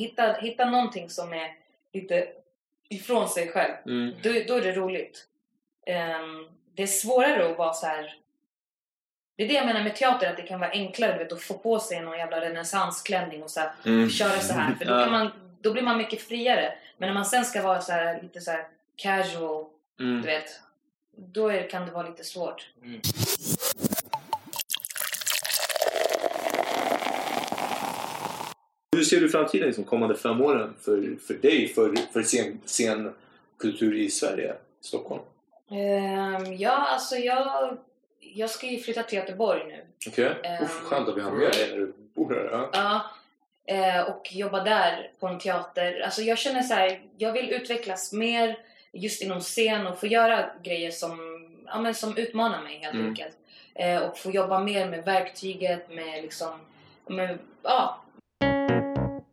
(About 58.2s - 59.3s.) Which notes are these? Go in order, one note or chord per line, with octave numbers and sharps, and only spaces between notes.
C2 C#4
B2 F#3 A#3
C2